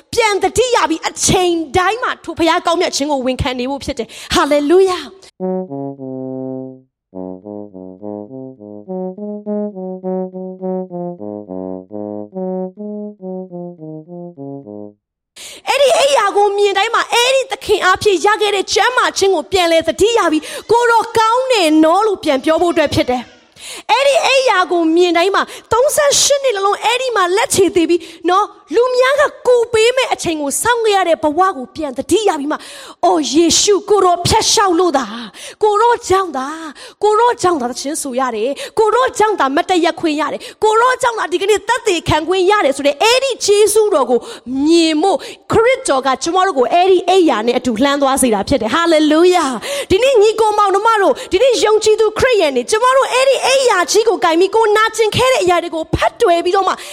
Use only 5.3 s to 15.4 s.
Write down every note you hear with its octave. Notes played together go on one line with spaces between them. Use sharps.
F#3
C#3
C3
F#2
G#2
F#2
G#2
C3
G#2
F#3
G#3
G#3
F#3
F#3
F#3
F#3
F3
G#2
F#2
G#2
F#3
G#3
F#3
F3
D#3
F3
C#3
G#2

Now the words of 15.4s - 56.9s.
အဲ့ဒီအိယာကိုမြင်တိုင်းမှာအဲ့ဒီသခင်အားဖြင့်ရခဲ့တဲ့ကျမ်းမာခြင်းကိုပြန်လဲတတိယပြီးကိုတော့ကောင်းနေနော်လို့ပြန်ပြောဖို့အတွက်ဖြစ်တယ် အဲ့ဒီအိယာကိုမြင်တိုင်းမှာ38နှစ်လုံးအဲ့ဒီမှာလက်ချေသေးပြီးနော်လူများကကူပေးမဲ့အချိန်ကိုစောင့်ကြရတဲ့ဘဝကိုပြန်တတိယပြီးမှ အော်ယေရှုကိုတော့ဖျက်လျှောက်လို့သာကိုတော့ကြောင့်သာကိုတော့ကြောင့်သာချင်းဆိုရတယ်ကိုတော့ကြောင့်သာမတရက်ခွင့်ရတယ်ကိုတော့ကြောင့်သာဒီကနေ့သက်သေခံခွင့်ရတယ်ဆိုတဲ့အဲ့ဒီဂျေစုတော်ကိုမြင်ဖို့ခရစ်တော်ကကျမတို့ကိုအဲ့ဒီအိယာနဲ့အတူလှမ်းသွားစေတာဖြစ်တယ်ဟာလေလုယာဒီနေ့ညီကိုမောင်တို့မတို့ဒီနေ့ယုံကြည်သူခရစ်ယာန်တွေကျမတို့အဲ့ဒီအိယာကြီးကိုကင်ပြီးကိုနာကျင်ခဲ့တဲ့အရာတွေကိုဖတ်တွယ်ပြီးတော့မှ